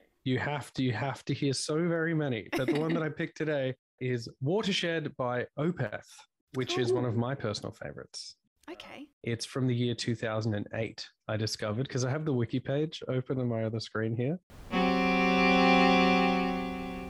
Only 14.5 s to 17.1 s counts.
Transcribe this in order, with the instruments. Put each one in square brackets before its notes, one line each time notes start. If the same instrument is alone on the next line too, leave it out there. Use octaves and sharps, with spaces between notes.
[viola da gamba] F#3 C4 G4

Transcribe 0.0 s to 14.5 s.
You have to, you have to hear so very many. But the one that I picked today is Watershed by Opeth, which is one of my personal favorites. Okay. It's from the year 2008, I discovered, because I have the wiki page open on my other screen here.